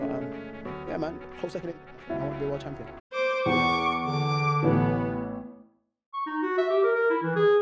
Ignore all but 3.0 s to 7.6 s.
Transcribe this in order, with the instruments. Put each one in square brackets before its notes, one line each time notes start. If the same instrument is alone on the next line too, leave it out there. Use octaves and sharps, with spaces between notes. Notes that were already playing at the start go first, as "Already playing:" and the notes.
[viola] C5 D6
[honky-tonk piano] E2 [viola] C#6 D6
[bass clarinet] D3 [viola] D6
[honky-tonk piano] A1 E3 [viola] B3
[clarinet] C#6
D#4
F#4
E5
G4
A#4
A#4
E4
E3
G#4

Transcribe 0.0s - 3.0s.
But um, yeah, man, close second. I want to be world champion.